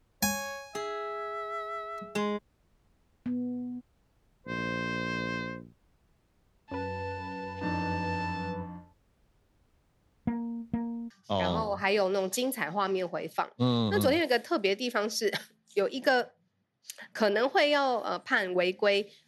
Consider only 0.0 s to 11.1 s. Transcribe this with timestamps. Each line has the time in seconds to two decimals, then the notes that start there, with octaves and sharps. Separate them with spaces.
0.23 C#5 G#5
0.75 G#4 E5
2.15 G#3
3.26 B3
4.47 A#1 C5
6.71 F#2 B4 A5
7.61 F2 D4 D#4 A5
10.27 A#3
10.73 A#3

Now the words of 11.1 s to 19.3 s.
哦、然后还有那种精彩画面回放。嗯，那昨天有一个特别地方是，有一个可能会要呃判违规，